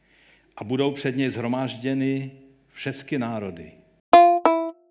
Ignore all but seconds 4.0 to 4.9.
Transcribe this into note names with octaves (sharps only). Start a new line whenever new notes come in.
F4
E4